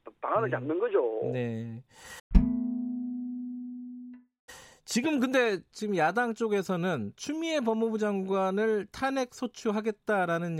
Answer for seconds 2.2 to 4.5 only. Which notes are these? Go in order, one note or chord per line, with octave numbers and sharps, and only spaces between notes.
A3 B3